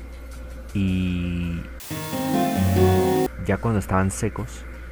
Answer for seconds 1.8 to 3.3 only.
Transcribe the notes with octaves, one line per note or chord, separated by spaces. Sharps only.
D#3
C4
A3 F4
F#2
D#3 F#4
C4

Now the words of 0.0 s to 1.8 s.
y